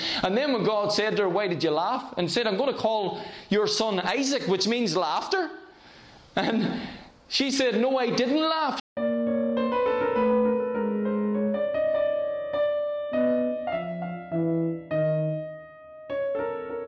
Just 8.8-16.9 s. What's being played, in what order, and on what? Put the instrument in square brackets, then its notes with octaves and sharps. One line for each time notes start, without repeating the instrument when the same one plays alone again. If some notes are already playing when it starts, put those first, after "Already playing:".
[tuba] A#3 [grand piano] D5
[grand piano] C#5
C5
B4
A4
A#4
[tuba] A3 [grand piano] B4
[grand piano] B4
A#4
A4
[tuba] G#3 [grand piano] A#4
[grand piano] C5
C#5
D5
D#5
D5
D5
[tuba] B3 [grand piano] D#5
[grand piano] F5
[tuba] F3 [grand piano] E5
[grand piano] F5
[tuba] E3 [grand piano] E5
[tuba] D#3 [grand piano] D#5
[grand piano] C#5
A4
A#4
A#4